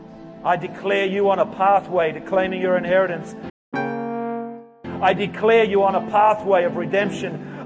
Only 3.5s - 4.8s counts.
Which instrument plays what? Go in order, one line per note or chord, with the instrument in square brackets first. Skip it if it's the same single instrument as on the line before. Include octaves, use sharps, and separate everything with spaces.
[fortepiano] C#3 G5 [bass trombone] A#3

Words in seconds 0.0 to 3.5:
I declare you on a pathway to claiming your inheritance.